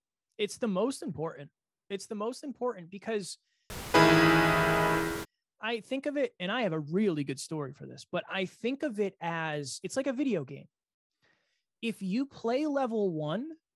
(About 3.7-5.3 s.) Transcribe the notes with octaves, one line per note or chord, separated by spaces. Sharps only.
A1 D#3 E4 G#4 B4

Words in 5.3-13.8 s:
I think of it, and I have a really good story for this, but I think of it as it's like a video game. If you play level one,